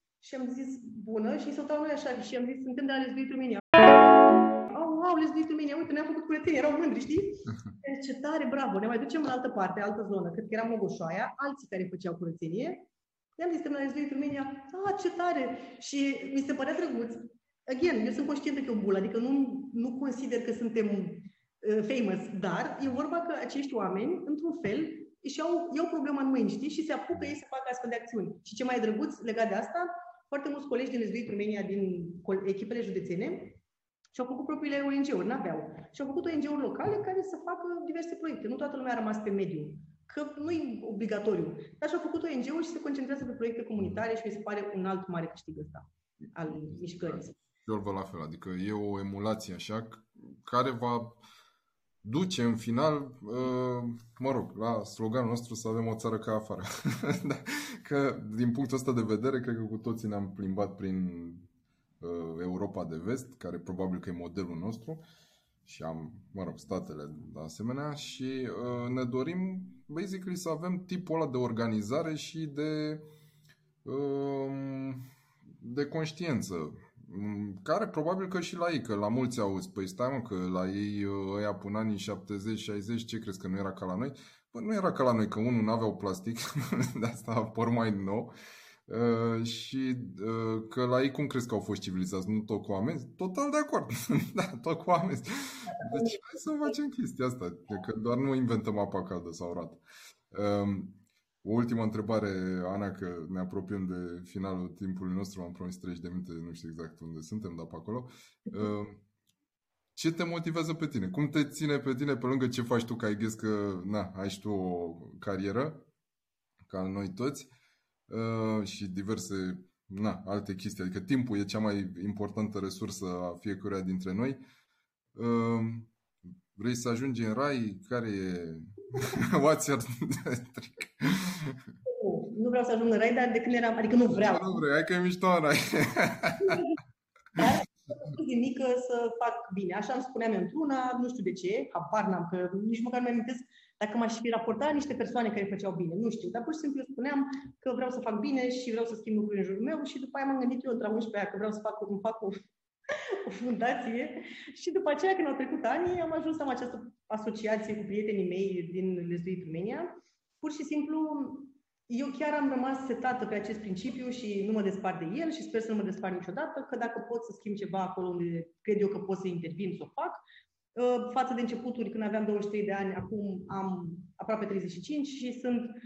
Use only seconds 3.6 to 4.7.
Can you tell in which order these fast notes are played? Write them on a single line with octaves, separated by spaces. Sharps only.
E4 A3 F#4 C#4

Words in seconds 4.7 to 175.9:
Au, oh, au, Lesbiit România, uite, ne-am făcut curățenie, erau mândri, știi? Deci, ce tare, bravo, ne mai ducem în altă parte, altă zonă, cred că era Mogoșoaia, alții care făceau curățenie. Ne-am zis, suntem la Lesbiit România, ah, ce tare! Și mi se părea drăguț. Again, eu sunt conștientă că e o bulă, adică nu, nu consider că suntem Uh, famous, dar e vorba că acești oameni, într-un fel, își iau, iau problema în mâini, știi? Și se apucă ei să facă astfel de acțiuni. Și ce mai drăguț legat de asta, foarte mulți colegi din Lesbiit România, din echipele județene, și-au făcut propriile ONG-uri, n-aveau. Și-au făcut ONG-uri locale care să facă diverse proiecte. Nu toată lumea a rămas pe mediu, că nu e obligatoriu. Dar și-au făcut ONG-uri și se concentrează pe proiecte comunitare și mi se pare un alt mare câștig ăsta al mișcării. Eu văd la fel, adică e o emulație așa care va duce în final, uh, mă rog, la sloganul nostru să avem o țară ca afară. Da, că din punctul ăsta de vedere, cred că cu toții ne-am plimbat prin uh, Europa de vest, care probabil că e modelul nostru și am, mă rog, statele de asemenea și uh, ne dorim basically să avem tipul ăla de organizare și de de conștiință Mm, care probabil că și la ei, că la mulți auzi, păi stai mă, că la ei ăia până anii 70-60, ce crezi că nu era ca la noi? Păi nu era ca la noi, că unul nu aveau plastic, de asta apor mai nou, uh, și uh, că la ei cum crezi că au fost civilizați? Nu tot cu amenzi? Total de acord, da, tot cu amenzi. Deci hai să facem chestia asta, că doar nu inventăm apa caldă sau rat. Uh, O ultimă întrebare, Ana, că ne apropiem de finalul timpului nostru, am promis 30 de minute, nu știu exact unde suntem, dar pe acolo. Uh, ce te motivează pe tine? Cum te ține pe tine pe lângă ce faci tu, că ai gâs că na, ai și tu o carieră, ca noi toți, uh, și diverse na, alte chestii. Adică timpul e cea mai importantă resursă a fiecăruia dintre noi. Uh, vrei să ajungi în rai? Care e... What's your trick? Nu, nu vreau să ajung în rai, dar de când eram... Adică nu vreau. Nu vrei, hai că e mișto în rai. de mică să fac bine. Așa îmi spuneam într-una, nu știu de ce, habar n-am, că nici măcar nu mi amintesc dacă m-aș fi raportat niște persoane care făceau bine. Nu știu, dar pur și simplu spuneam că vreau să fac bine și vreau să schimb lucruri în jurul meu și după aia m-am gândit eu între 11 aia că vreau să fac, îmi fac o, o fundație și după aceea când au trecut ani am ajuns să am această asociație cu prietenii mei din Lesuit România. Pur și simplu eu chiar am rămas setată pe acest principiu și nu mă despart de el și sper să nu mă despart niciodată, că dacă pot să schimb ceva acolo unde cred eu că pot să intervin, să o fac. Uh, față de începuturi, când aveam 23 de ani, acum am aproape 35 și sunt